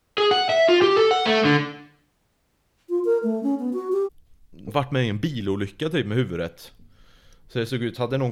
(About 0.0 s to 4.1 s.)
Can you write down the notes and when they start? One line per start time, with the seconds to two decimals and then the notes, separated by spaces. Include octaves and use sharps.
0.18 G#4
0.31 F#5
0.49 E5
0.69 F4
0.82 G4
0.96 A4
1.11 F#5
1.25 A3
1.45 D3
2.89 F4
3.05 A#4
3.23 A3
3.43 C#4
3.59 B3
3.73 F#4
3.92 G4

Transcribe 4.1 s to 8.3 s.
Vart med i en bilolycka typ med huvudet. Så det såg ut, hade någon